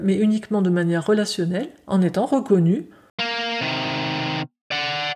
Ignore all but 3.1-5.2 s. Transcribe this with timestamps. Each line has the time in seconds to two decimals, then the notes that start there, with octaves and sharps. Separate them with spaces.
3.19 A#3 A#4
3.61 C3 D#3
4.71 D5 F#5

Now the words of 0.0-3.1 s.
mais uniquement de manière relationnelle, en étant reconnue